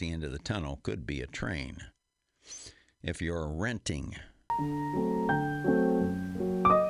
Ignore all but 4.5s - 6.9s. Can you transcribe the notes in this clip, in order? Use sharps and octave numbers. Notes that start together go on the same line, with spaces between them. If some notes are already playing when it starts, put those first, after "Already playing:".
Already playing: A#5
D3
F#3 A3 C4
D3 G5 G6
F#3 A3 C4
F#2
F#3 A#3
D6
D#5 D#6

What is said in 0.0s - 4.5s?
the end of the tunnel could be a train. If you're renting,